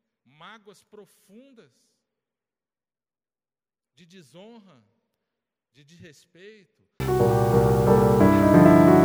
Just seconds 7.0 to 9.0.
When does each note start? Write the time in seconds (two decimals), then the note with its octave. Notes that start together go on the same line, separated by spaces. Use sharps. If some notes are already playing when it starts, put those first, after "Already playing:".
Already playing: C2
7.08 F#4
7.19 A#2 G3 A#3
7.31 G4
7.52 C2 A#4
7.87 A#2 G3 A#3 A4
8.20 G2 E4
8.42 D#4
8.54 D3 F3
8.65 E4
8.87 F#4